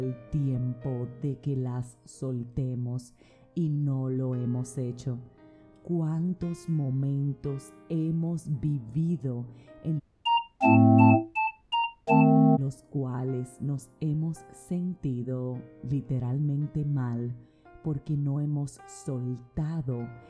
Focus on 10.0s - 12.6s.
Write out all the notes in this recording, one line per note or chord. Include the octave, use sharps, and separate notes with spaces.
A#5
A2 A3 C4 A5
A5
A5
A#5
D#3 A3 C4 A5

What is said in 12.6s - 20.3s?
los cuales nos hemos sentido literalmente mal porque no hemos soltado